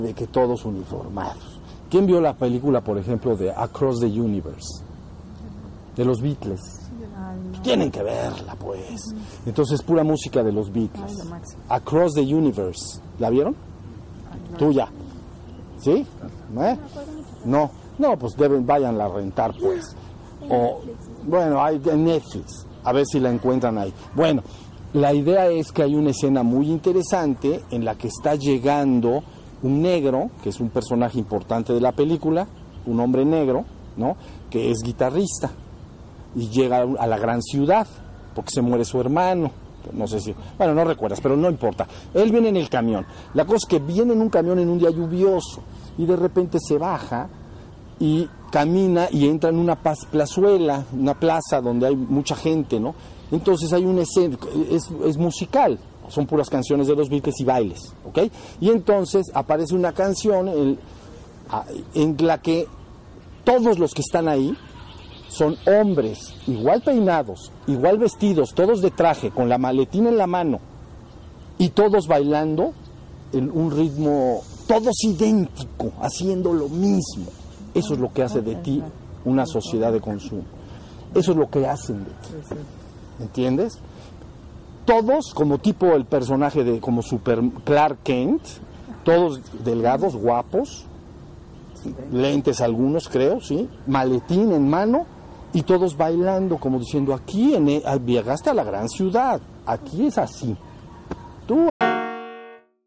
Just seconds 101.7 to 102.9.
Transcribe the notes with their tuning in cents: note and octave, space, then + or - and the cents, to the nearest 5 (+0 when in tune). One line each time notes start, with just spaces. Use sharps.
A#3 -20 D#4 +0 F#4 -5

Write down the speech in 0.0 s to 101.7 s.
de que todos uniformados. ¿Quién vio la película, por ejemplo, de Across the Universe? De los Beatles. Tienen que verla, pues. Entonces, pura música de los Beatles. Across the Universe. ¿La vieron? Tuya. ¿Sí? ¿Eh? No. No, pues deben, vayan a rentar, pues. O, bueno, hay en Netflix a ver si la encuentran ahí. Bueno, la idea es que hay una escena muy interesante en la que está llegando un negro, que es un personaje importante de la película, un hombre negro, ¿no? Que es guitarrista y llega a la gran ciudad porque se muere su hermano. No sé si, bueno, no recuerdas, pero no importa. Él viene en el camión. La cosa es que viene en un camión en un día lluvioso y de repente se baja y camina y entra en una plazuela, una plaza donde hay mucha gente, ¿no? Entonces hay una escena, es, es, musical, son puras canciones de los Beatles y bailes, ¿ok? Y entonces aparece una canción en, en la que todos los que están ahí son hombres, igual peinados, igual vestidos, todos de traje, con la maletina en la mano, y todos bailando en un ritmo, todos idéntico, haciendo lo mismo. Eso es lo que hace de ti una sociedad de consumo. Eso es lo que hacen de ti. ¿Entiendes? Todos, como tipo el personaje de como Super Clark Kent, todos delgados, guapos, lentes algunos creo, ¿sí? Maletín en mano y todos bailando como diciendo aquí en, e, viajaste a la gran ciudad, aquí es así. Tú